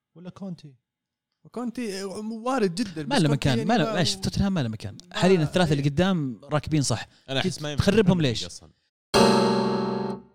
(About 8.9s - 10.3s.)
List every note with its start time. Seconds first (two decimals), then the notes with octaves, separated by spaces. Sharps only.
9.14 C2 F#2 A2 F#3 A#3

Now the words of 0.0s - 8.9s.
ولا كونتي كونتي آه، وارد جدا ما له مكان يعني ما له معلش توتنهام ما له مكان حاليا الثلاثة إيه. اللي قدام راكبين صح أنا أحس ما تخربهم ليش؟ أصلاً.